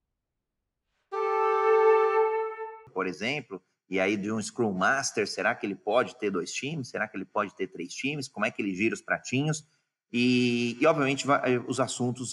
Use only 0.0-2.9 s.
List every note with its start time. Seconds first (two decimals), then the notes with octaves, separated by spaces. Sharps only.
1.12 G4 A4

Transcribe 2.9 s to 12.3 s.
por exemplo, e aí, de um Scrum Master, será que ele pode ter dois times? Será que ele pode ter três times? Como é que ele gira os pratinhos? E, e obviamente, vai, os assuntos